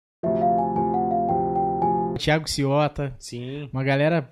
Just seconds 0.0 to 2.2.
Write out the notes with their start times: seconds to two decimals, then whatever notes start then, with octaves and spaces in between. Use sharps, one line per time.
0.23 D2 C3 F3 E5
0.42 F5
0.58 G#5
0.76 D2 C3 F3 G#5
0.94 F#5
1.11 F5
1.29 D2 C3 F3 G5
1.56 G5
1.82 D2 C3 F3 G#5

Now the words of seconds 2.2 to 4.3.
Thiago Ciota, Sim. uma galera,